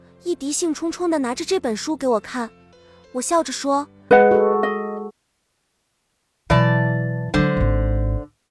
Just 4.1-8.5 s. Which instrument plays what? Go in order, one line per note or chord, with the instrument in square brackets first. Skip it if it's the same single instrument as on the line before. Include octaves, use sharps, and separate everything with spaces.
[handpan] G#3 [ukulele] B4 D#5 F#5
[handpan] F#4 A4
[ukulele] D#5
[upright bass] B2 F#3 [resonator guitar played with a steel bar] E3 D5 A5
[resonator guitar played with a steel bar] D3 C5 [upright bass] F#3 G#3
[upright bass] G#1 G#2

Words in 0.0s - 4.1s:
一迪兴冲冲地拿着这本书给我看，我笑着说